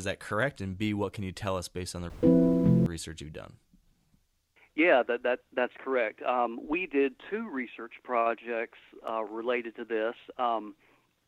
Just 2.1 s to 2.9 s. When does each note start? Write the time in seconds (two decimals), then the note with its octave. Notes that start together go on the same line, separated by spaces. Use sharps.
2.23 F3 C4 E4 B4
2.64 C3 F3 A3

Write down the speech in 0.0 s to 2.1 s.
that correct? And B, what can you tell us based on the